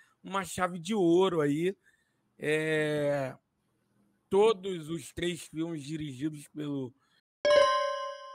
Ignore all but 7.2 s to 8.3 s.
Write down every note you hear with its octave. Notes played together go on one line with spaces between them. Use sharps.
D5
C6
C#5
C6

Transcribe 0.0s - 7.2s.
uma chave de ouro aí. É, todos os três filmes dirigidos pelo,